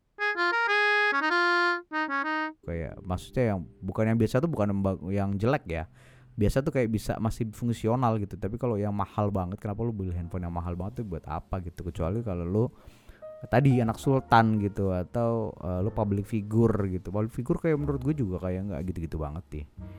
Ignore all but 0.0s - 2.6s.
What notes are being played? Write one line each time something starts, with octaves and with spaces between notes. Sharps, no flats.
G#4
F4
A#4
G#4
C#4
D#4
F4
D#4
C#4
D#4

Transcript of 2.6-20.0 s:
Kayak maksudnya yang bukan yang biasa tuh bukan yang jelek ya biasa tuh kayak bisa masih fungsional gitu. Tapi kalau yang mahal banget kenapa lu beli handphone yang mahal banget tuh buat apa gitu? Kecuali kalau lu tadi anak sultan gitu atau uh, lu public figure gitu. Public figure kayak menurut gue juga kayak nggak gitu-gitu banget sih.